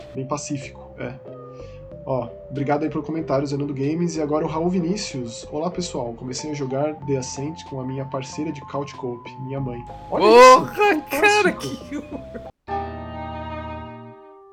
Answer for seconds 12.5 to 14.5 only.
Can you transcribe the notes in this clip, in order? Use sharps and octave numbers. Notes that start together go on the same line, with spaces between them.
E2 A#2 D#4 G4 E5 A5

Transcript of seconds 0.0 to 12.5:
bem pacífico, é. Ó, obrigado aí pelo comentário, Zenando Games. E agora o Raul Vinícius. Olá, pessoal. Comecei a jogar The Ascent com a minha parceira de Couch Coop, minha mãe. Olha Porra, isso, cara, que.